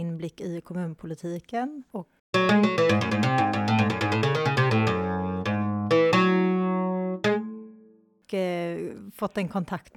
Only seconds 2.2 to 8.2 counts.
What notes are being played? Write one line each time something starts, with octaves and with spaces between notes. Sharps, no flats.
F#3
G#3
F#3
E3
G#2
F#2
G#2
C3
G#2
G#2
A2
G#2
F#2
G#2
A2
C#3
D#3
C#3
C3
A2
F#2
G#2
E3
F#3
G#3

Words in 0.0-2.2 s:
inblick i kommunpolitiken. Och